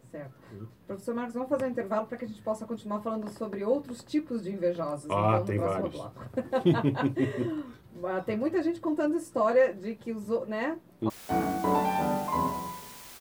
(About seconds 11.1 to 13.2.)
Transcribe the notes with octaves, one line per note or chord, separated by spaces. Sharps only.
G1 F#2 E3 A3 F#5
G1 F#2 D3 F#3 A3 B5
A5
G5
E2 D3 G3 B3 D4 A5
C6
E1 E2 C3 F#3 B5